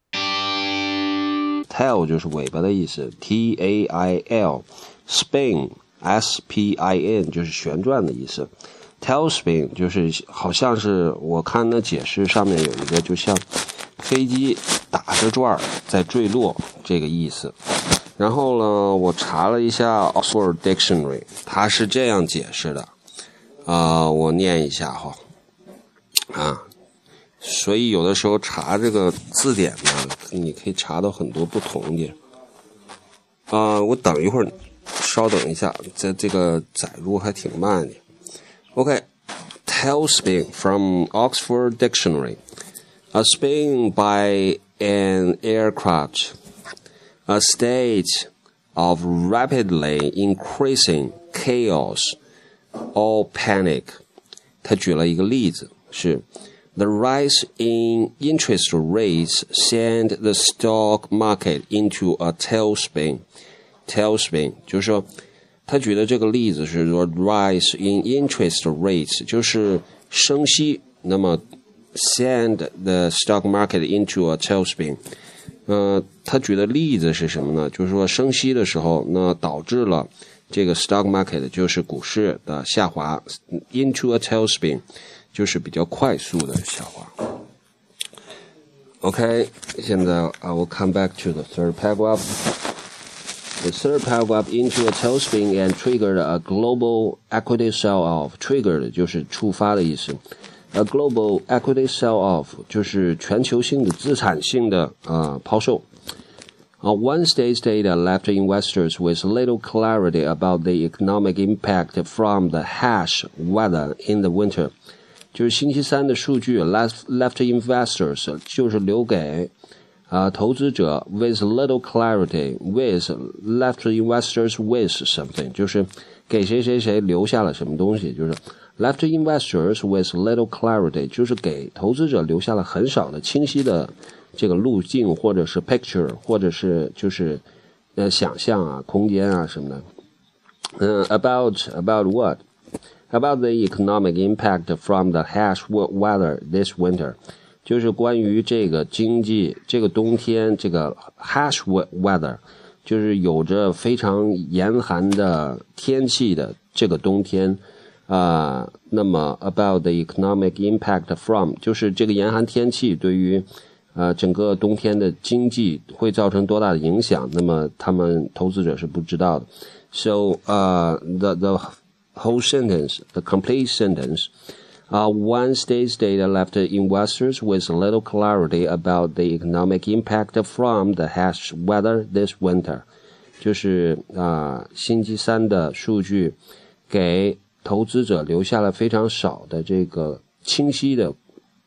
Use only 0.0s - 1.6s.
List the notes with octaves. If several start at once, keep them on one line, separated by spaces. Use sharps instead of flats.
D4 G4